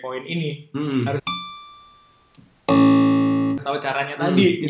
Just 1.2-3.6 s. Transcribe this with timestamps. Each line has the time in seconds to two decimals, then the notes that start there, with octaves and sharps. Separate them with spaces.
1.27 D6
2.69 A1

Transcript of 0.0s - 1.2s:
poin ini. Hmm. Harus